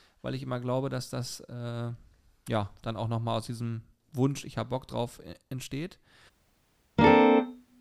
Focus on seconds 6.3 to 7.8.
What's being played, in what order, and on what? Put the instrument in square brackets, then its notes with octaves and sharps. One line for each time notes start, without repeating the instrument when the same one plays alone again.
[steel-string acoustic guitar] A#3
D4
A4
C4